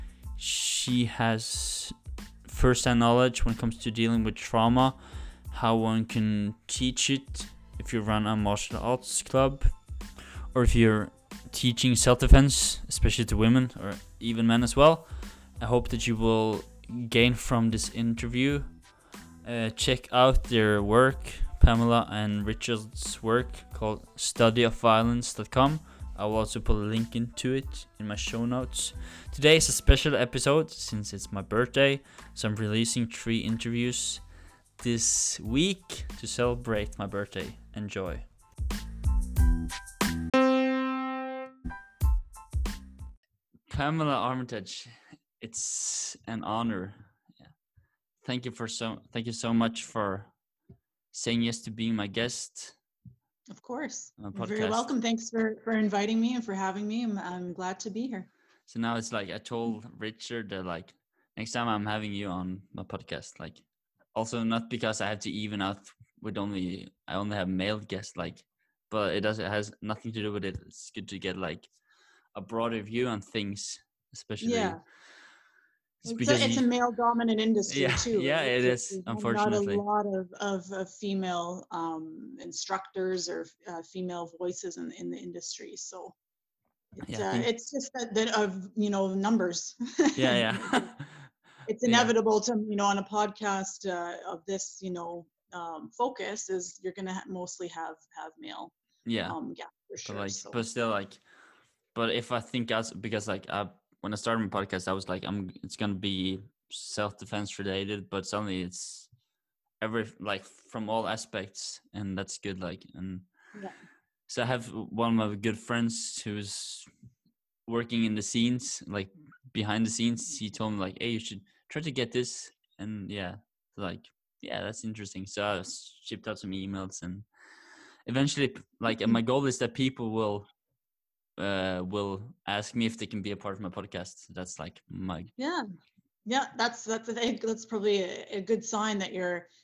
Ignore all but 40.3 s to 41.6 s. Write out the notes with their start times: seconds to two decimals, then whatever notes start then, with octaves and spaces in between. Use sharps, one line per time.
40.34 C4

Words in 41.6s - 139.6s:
Pamela Armitage, it's an honor. Yeah. Thank you for so thank you so much for saying yes to being my guest. Of course. You're very welcome. Thanks for, for inviting me and for having me. I'm, I'm glad to be here. So now it's like I told Richard that like next time I'm having you on my podcast, like also not because I have to even out with only I only have male guests, like but it does it has nothing to do with it. It's good to get like a broader view on things, especially yeah. It's, it's, a, it's a, male dominant industry yeah, too. Yeah, it is. Unfortunately, not a lot of, of, of female um, instructors or uh, female voices in, in the industry. So it's, yeah, uh, it's just that, that of you know numbers. Yeah, yeah. it's inevitable yeah. to you know on a podcast uh, of this you know um, focus is you're gonna ha- mostly have have male. Yeah. Um, yeah, for sure. But like, so. but still like, but if I think as because like I when I started my podcast, I was like, I'm it's gonna be self defense related, but suddenly it's every like from all aspects, and that's good. Like, and yeah. so I have one of my good friends who's working in the scenes, like behind the scenes. He told me like, hey, you should try to get this, and yeah, like yeah, that's interesting. So I shipped out some emails and eventually like and my goal is that people will uh, will ask me if they can be a part of my podcast. That's like my yeah, yeah. That's that's I think that's probably a, a good sign that you're